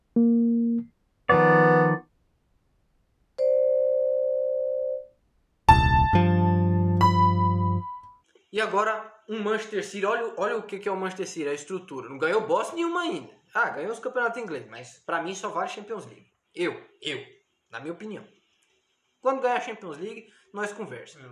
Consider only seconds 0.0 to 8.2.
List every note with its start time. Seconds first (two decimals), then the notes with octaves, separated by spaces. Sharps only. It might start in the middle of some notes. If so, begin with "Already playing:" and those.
0.16 A#3
1.29 D#3 F3 B3 D5
3.38 C5 D5
5.69 D#1 C2 A5
6.13 G2 F3
7.01 B5